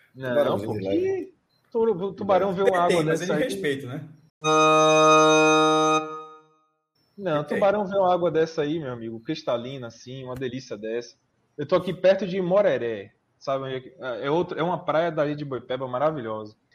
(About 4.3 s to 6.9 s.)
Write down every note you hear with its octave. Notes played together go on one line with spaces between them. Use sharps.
D#3 D#6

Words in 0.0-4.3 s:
Não, Tubarãozinho porque tubarão vê uma água tem, dessa aí. respeito, né?